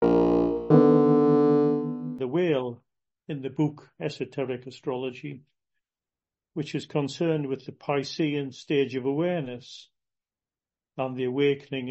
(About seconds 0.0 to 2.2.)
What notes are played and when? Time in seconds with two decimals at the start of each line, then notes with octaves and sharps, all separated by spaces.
0.02 A#1 A#4
0.70 D3 D#3 B3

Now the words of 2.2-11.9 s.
the whale in the book Esoteric Astrology, which is concerned with the Piscean stage of awareness and the awakening